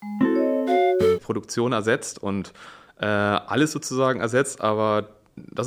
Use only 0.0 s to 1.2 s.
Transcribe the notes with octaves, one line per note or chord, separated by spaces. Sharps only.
G#3
C4 E4 F#4 A4
C#5 D#5
F#4 C#5 F5
F#2 A4